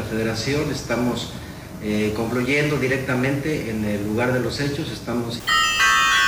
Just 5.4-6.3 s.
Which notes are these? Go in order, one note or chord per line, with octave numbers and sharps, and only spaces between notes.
D#6 E6 A#6 B6 G7
E7
C#6 G6 A6 B6 F#7
F#6 A6 B6 D7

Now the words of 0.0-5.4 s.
federación, estamos eh, concluyendo directamente en el lugar de los hechos, estamos